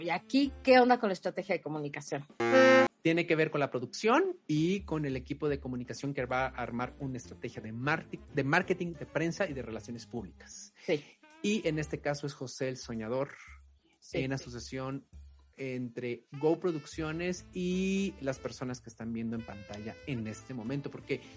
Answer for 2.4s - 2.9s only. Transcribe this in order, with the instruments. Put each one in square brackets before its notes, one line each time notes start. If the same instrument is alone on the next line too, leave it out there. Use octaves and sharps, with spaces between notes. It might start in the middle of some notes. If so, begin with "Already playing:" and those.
Already playing: [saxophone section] A#2
[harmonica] C4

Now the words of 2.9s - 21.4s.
Tiene que ver con la producción y con el equipo de comunicación que va a armar una estrategia de, de marketing, de prensa y de relaciones públicas. Sí, Y en este caso es José el Soñador, sí. en asociación entre Go Producciones y las personas que están viendo en pantalla en este momento, porque